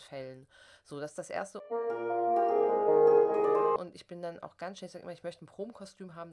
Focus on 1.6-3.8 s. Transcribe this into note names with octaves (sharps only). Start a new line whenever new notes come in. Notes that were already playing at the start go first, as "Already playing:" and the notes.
Already playing: D5
A#3
A#2 A#4
F4
A#3
G4
C2 G#4
G#3
D#3
C2 G#4
G#3
D#5
D#3 D5
C5